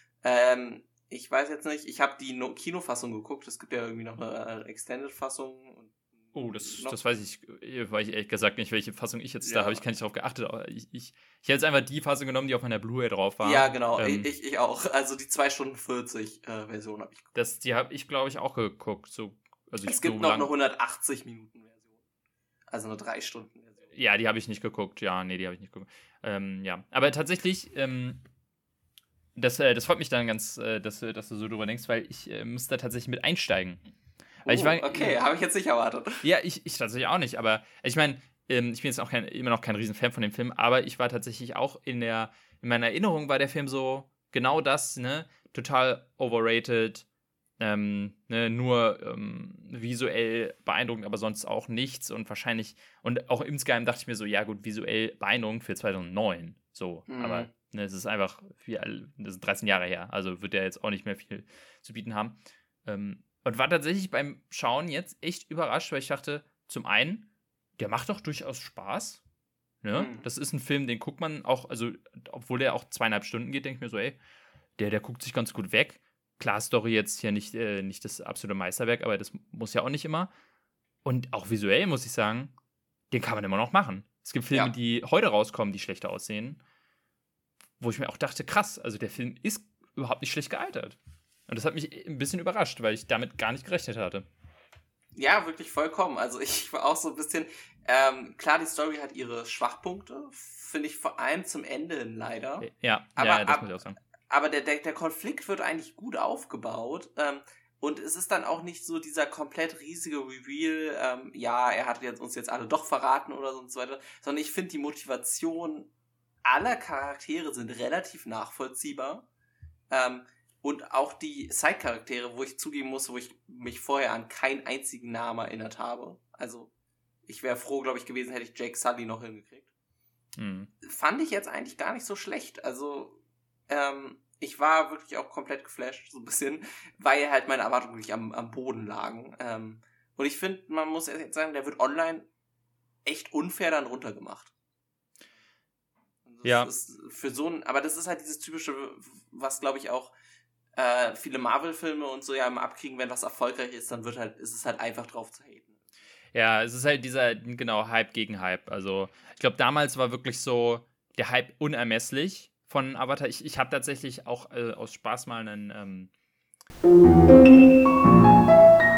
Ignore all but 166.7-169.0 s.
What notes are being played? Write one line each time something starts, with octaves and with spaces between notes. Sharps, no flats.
F3
E2
C4
E7
C#6
A#1
G#5
E5
A#6